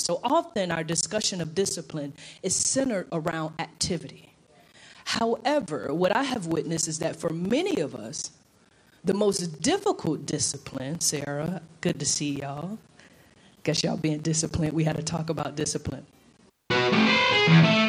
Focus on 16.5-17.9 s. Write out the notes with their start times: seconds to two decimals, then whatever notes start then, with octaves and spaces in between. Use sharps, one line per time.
16.71 F#4 B4
16.93 A3 G4
17.07 B4 C5
17.32 G#4
17.47 E2
17.63 A3 E5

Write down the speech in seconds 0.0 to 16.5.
So often our discussion of discipline is centered around activity. However, what I have witnessed is that for many of us, the most difficult discipline, Sarah, good to see y'all. Guess y'all being disciplined, we had to talk about discipline.